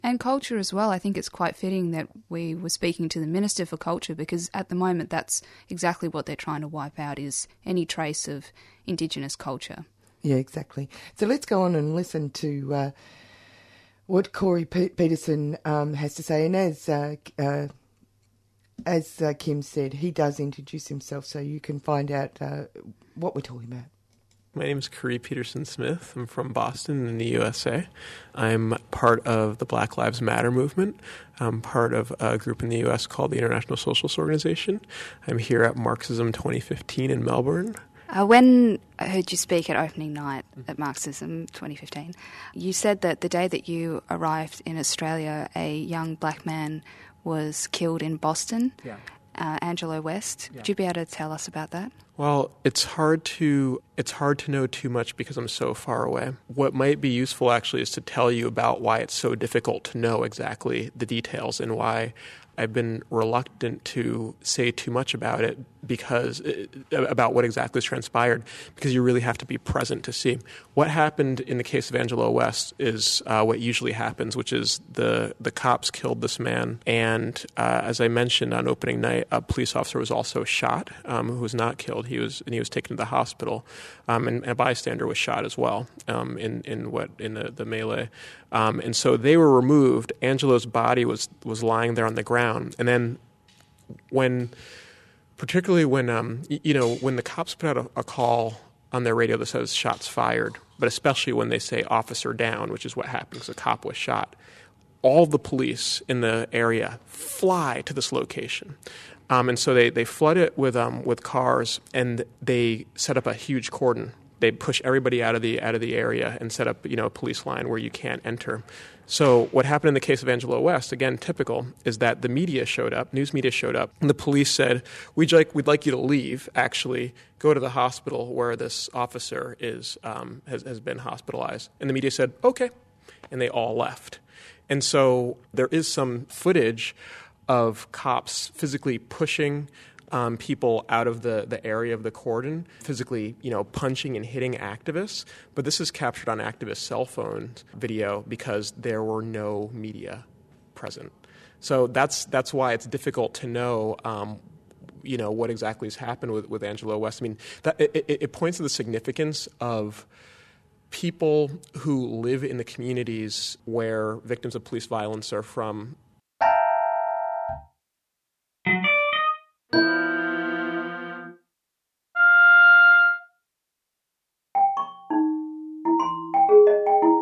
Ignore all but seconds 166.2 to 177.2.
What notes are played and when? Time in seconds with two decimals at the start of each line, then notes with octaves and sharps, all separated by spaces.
166.41 E5 F5 G5 A5 A#5
168.66 F#3
168.84 D5
169.13 D#5
169.73 F3 B3 E4 G6
172.16 F5
174.55 G5
174.77 C#6
175.10 D#4
175.85 E4
176.00 C6
176.34 G5
176.49 G#4
176.67 D#5
176.87 G5
177.02 E4